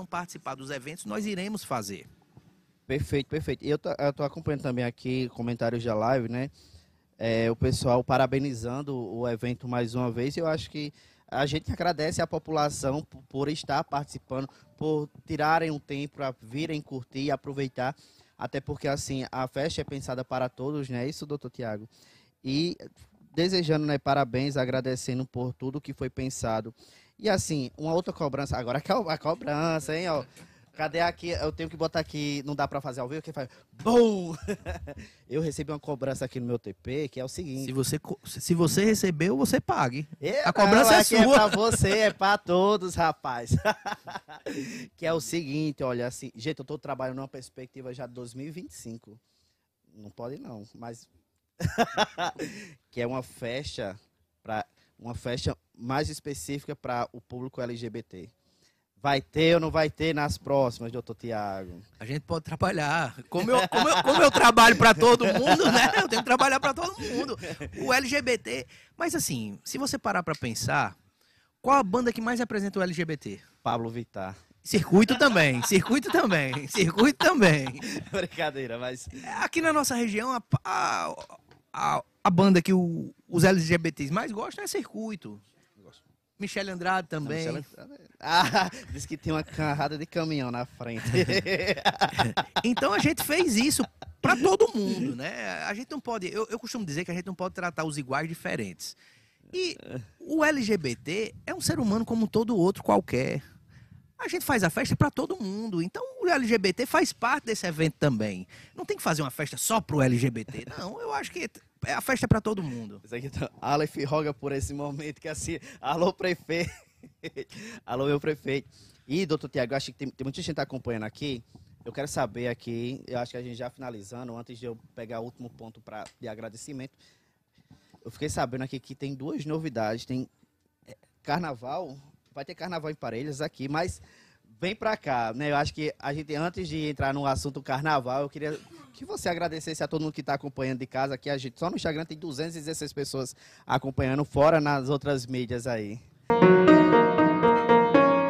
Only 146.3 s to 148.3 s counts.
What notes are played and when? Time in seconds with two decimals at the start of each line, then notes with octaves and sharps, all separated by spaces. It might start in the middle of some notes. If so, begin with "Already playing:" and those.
Already playing: A#3
146.42 F#3
146.68 D#4
146.92 A#3
147.18 D#4
147.43 A#3
147.69 A#3
147.94 C#4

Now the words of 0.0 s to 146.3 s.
participar dos eventos, nós iremos fazer. Perfeito, perfeito. Eu estou acompanhando também aqui comentários da live, né? É, o pessoal parabenizando o evento mais uma vez. Eu acho que a gente agradece à população por, por estar participando, por tirarem um tempo para virem curtir e aproveitar até porque, assim, a festa é pensada para todos, né? Isso, doutor Tiago. E desejando, né, parabéns, agradecendo por tudo que foi pensado. E, assim, uma outra cobrança, agora é a cobrança, hein, ó. Cadê aqui? Eu tenho que botar aqui, não dá para fazer ao vivo, que faz BUM! eu recebi uma cobrança aqui no meu TP, que é o seguinte. Se você, se você recebeu, você pague. a cobrança não, é sua. é pra você, é pra todos, rapaz. que é o seguinte, olha, assim, gente, eu tô trabalhando numa perspectiva já de 2025. Não pode não, mas que é uma festa para uma festa mais específica para o público LGBT. Vai ter ou não vai ter nas próximas, doutor Tiago? A gente pode trabalhar. Como eu, como eu, como eu trabalho para todo mundo, né? Eu tenho que trabalhar para todo mundo. O LGBT. Mas assim, se você parar para pensar, qual a banda que mais representa o LGBT? Pablo Vittar. Circuito também, circuito também, circuito também. Brincadeira, mas. Aqui na nossa região, a, a, a, a banda que o, os LGBTs mais gostam é circuito. Michele Andrade também. Michele... Ah, diz que tem uma carrada de caminhão na frente. então a gente fez isso para todo mundo, né? A gente não pode. Eu, eu costumo dizer que a gente não pode tratar os iguais diferentes. E o LGBT é um ser humano como todo outro qualquer. A gente faz a festa para todo mundo. Então o LGBT faz parte desse evento também. Não tem que fazer uma festa só pro LGBT. Não, eu acho que é a festa para todo mundo. Isso aqui tá, Aleph roga por esse momento que assim, alô prefeito. alô meu prefeito. E doutor Tiago, acho que tem, tem muita gente tá acompanhando aqui. Eu quero saber aqui, eu acho que a gente já finalizando, antes de eu pegar o último ponto pra, de agradecimento, eu fiquei sabendo aqui que tem duas novidades. Tem é, carnaval, vai ter carnaval em Parelhas aqui, mas vem pra cá, né? Eu acho que a gente, antes de entrar no assunto carnaval, eu queria que você agradecesse a todo mundo que está acompanhando de casa aqui. A gente, só no Instagram tem 216 pessoas acompanhando, fora nas outras mídias aí.